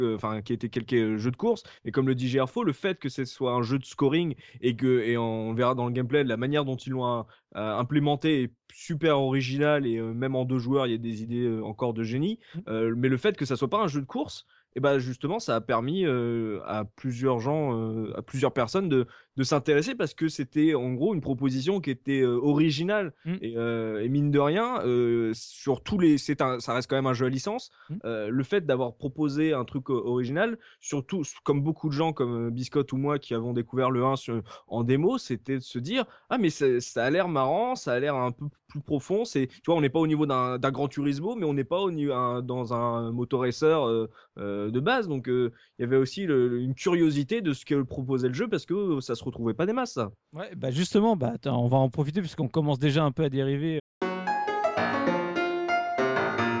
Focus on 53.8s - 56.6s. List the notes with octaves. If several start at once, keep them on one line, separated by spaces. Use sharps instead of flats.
F#3
G#5
G#4
E5
A#1
C#4
F3
F4
F5
C3
A1
A#2